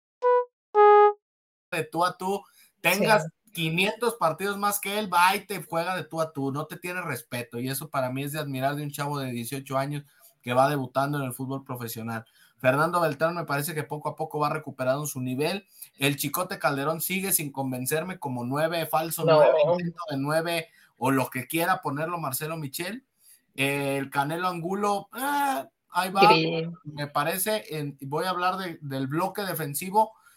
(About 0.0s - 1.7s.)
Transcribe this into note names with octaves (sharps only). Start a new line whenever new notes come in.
B4
G#4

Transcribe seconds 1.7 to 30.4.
de tú a tú. Tengas 500 partidos más que él, va y te juega de tú a tú, no te tiene respeto y eso para mí es de admirar de un chavo de 18 años que va debutando en el fútbol profesional. Fernando Beltrán me parece que poco a poco va recuperando su nivel. El Chicote Calderón sigue sin convencerme como nueve, falso nueve, intento de nueve o lo que quiera ponerlo Marcelo Michel. el Canelo Angulo, eh, ahí va, me parece, voy a hablar del bloque defensivo